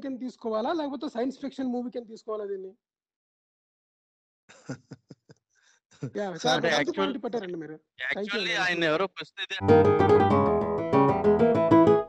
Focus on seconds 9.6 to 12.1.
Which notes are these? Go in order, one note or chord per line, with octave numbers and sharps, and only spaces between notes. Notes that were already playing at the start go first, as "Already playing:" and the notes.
Already playing: G2
D#3 A#3
D#3 G#4
G2 G4
G#4
G2 G4
C#3 G#3
E2
E2
E3
C#3 G3
E2 G3
E2 G#3
E3 A#3
E3 E4
E3 E4
G#4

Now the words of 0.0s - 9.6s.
కింద తీసుకోవాలా? లేకపోతే సైన్స్ ఫిక్షన్ మూవీ కింద తీసుకోవాలా దీన్ని. ఆయన ఎవరో ఇది